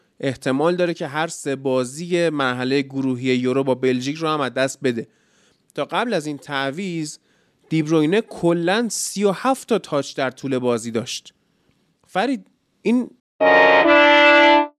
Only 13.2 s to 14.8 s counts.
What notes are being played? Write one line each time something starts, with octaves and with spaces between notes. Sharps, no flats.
F#2 D3 F3 C#4 A#4 D#5
D4 E4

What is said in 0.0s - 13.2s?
احتمال داره که هر سه بازی مرحله گروهی یورو با بلژیک رو هم از دست بده. تا قبل از این تعویز دیبروینه کلا 37 تا تاچ در طول بازی داشت. فرید این